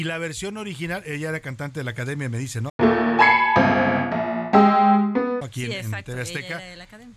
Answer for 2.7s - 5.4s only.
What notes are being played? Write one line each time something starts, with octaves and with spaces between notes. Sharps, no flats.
D#2 A#2 A3
G#5 A5 B5 G#6 C7 C#7
G1 C#2 C4
A#1
G#3 G4 D#5 E6
B3